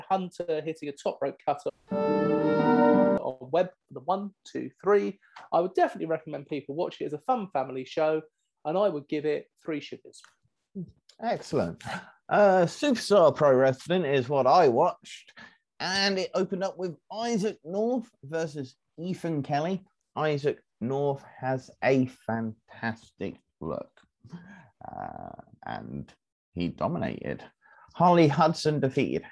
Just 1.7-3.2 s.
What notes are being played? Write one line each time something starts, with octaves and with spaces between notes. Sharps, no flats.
G3 A4
D#3
G3
D#3 A#4
B3
D4
G3